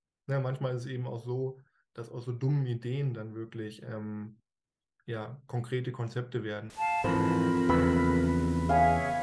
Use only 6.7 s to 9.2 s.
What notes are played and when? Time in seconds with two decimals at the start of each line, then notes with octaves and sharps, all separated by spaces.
6.79 F5 A5
7.04 F2 G#2 E3 A#4 C5 B5
7.69 E2 C#3 B4 E6
8.69 G#4 C#5 E5 F5 G#5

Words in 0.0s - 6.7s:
ja, manchmal ist es eben auch so, dass aus so dummen Ideen dann wirklich ähm, ja, konkrete Konzepte werden.